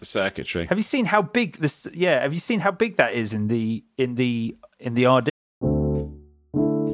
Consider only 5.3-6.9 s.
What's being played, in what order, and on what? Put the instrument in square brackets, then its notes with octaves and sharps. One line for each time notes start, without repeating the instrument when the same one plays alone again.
[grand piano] D2 D3 A3 C4 F#4
D3 A3 E4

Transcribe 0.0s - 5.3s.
the circuitry. Have you seen how big this? Yeah, have you seen how big that is in the in the in the RD?